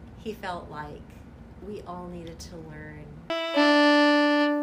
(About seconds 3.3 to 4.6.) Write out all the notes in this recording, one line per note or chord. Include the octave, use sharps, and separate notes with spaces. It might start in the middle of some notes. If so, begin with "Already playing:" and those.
Already playing: E4
D4